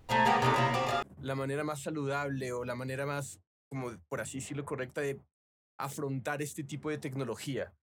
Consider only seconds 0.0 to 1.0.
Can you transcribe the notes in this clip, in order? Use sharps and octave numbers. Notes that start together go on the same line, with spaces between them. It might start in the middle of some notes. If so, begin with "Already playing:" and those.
A3 E4 C5 A#5
G#3 A#3 B3 G4
C3 D#4 G#4 A4
A#3 E4 C#5
C4 F#4 G4
G#4 D5 F5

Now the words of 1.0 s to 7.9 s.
la manera más saludable o la manera más, como por así decirlo, correcta de afrontar este tipo de tecnología?